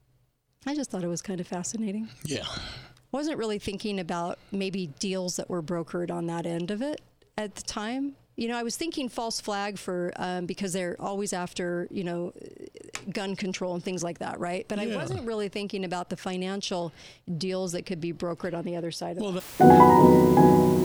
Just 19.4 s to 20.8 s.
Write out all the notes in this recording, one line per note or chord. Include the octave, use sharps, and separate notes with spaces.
F2 D#3 F#3 B3 F#5
G#5
B5
A#5
F2 D#3 F#3 B3
F2 D#3 F#3 B3 G#5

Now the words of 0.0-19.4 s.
I just thought it was kind of fascinating. Yeah. Wasn't really thinking about maybe deals that were brokered on that end of it at the time. You know, I was thinking false flag for um, because they're always after you know gun control and things like that, right? But I wasn't really thinking about the financial deals that could be brokered on the other side of Well, that.